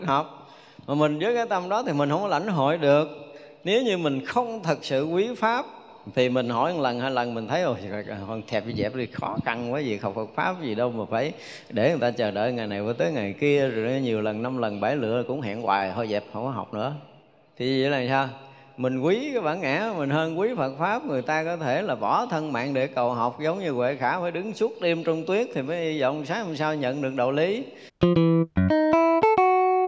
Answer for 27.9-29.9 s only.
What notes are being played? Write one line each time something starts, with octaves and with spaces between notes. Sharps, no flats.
F3
E3
F#2
D#4
E4
A4
F#4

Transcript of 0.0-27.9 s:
học. Mà mình với cái tâm đó thì mình không có lãnh hội được. Nếu như mình không thật sự quý pháp thì mình hỏi một lần, hai lần mình thấy rồi con thẹp với dẹp đi, khó khăn quá gì học Phật pháp gì đâu mà phải để người ta chờ đợi ngày này qua tới ngày kia, rồi nhiều lần, năm lần, bảy lựa cũng hẹn hoài, thôi dẹp, không có học nữa. Thì vậy là sao? Mình quý cái bản ngã, mình hơn quý Phật pháp, người ta có thể là bỏ thân mạng để cầu học, giống như Huệ Khả, phải đứng suốt đêm trong tuyết thì mới hy vọng sáng hôm sau nhận được đạo lý